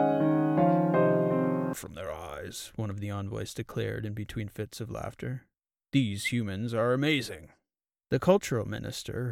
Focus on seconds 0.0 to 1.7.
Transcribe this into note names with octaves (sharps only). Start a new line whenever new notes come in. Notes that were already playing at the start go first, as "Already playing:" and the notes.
Already playing: D#3 G#3 C#4 D#5 F#5 G#5
D#3
F3 C#5 F5
C3 C5 D#5
C4